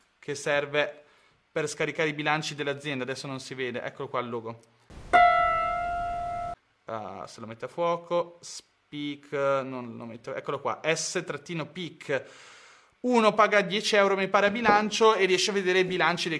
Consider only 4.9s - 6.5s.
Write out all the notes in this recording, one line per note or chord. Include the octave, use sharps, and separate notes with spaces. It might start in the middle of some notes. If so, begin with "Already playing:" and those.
E5 F5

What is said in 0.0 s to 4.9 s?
che serve per scaricare i bilanci dell'azienda. Adesso non si vede, eccolo qua il logo.